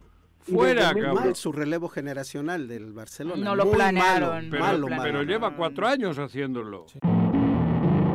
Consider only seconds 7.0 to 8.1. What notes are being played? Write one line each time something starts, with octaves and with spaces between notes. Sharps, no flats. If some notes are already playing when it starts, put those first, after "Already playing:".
A2 F3
E1 A#1 A2 C#4
B1 E2 A#2
E1 G2 D3 F3